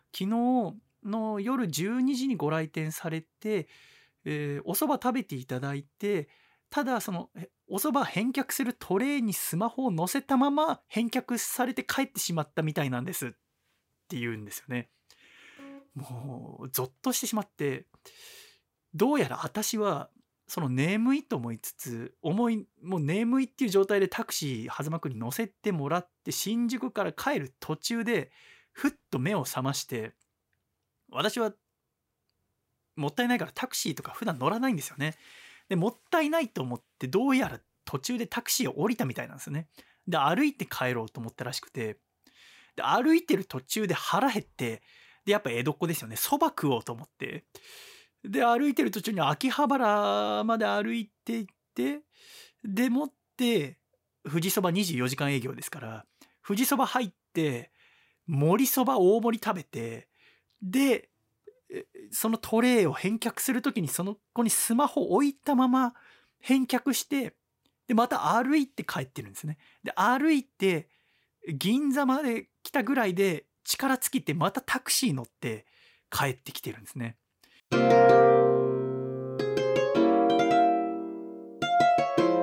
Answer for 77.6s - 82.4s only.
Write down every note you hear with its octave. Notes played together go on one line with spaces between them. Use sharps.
C3 G3 A#3 F4 C5
A#4
G4
G#4
C5
C#5
G3 A#3 C#4 E4
G5
F5
E5
F5
E5
C#5
F3 G#3 E4 C5